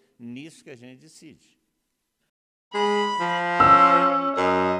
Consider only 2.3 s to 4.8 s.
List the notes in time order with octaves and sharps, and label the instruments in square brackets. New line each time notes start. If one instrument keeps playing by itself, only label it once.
[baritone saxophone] G#3 [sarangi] B5
[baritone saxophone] F3
[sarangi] C#4 [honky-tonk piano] E6
[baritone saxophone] F#2 [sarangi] D#5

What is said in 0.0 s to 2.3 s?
nisso que a gente decide.